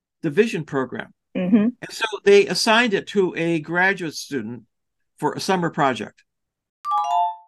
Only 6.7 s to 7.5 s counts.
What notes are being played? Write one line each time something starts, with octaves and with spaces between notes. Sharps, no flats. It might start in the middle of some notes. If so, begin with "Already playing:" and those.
D6
G#5
B5
F5
A5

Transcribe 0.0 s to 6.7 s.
the vision program. Mm-hmm. And so they assigned it to a graduate student for a summer project.